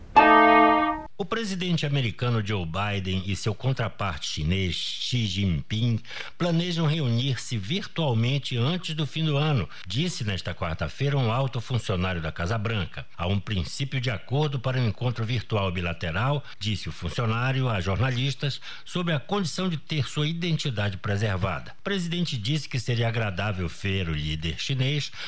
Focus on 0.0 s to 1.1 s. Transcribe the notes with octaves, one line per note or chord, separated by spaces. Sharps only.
A3 D#4 F5 A5 D6